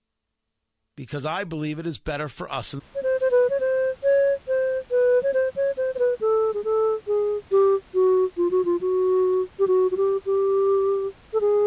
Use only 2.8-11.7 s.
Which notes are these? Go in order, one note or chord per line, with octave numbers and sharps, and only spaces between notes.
C#5
C5
C5
B4
C#5
C5
C#5
C5
B4
C#5
C5
C#5
C5
C5
B4
A4
G#4
A4
G#4
G4
F#4
F4
F#4
F4
F#4
G4
F#4
F#4
G4
G4
A4
G#4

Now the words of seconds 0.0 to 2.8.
Because I believe it is better for us in